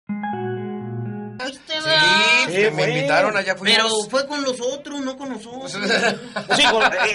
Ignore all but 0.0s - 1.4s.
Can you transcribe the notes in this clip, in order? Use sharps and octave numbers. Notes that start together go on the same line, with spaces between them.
G#3
G#5
A#2 F#4 F#5
G#3
A#2
G#3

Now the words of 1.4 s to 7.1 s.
fuiste, sí, ¿verdad? Sí, me fue. invitaron allá, fuimos. Pero fue con los otros, no con nosotros. Sí, con- eh,